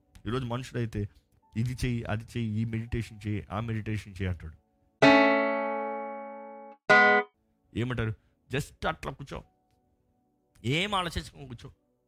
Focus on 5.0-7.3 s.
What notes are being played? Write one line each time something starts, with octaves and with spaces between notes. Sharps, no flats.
A3 C#4
G#3 B3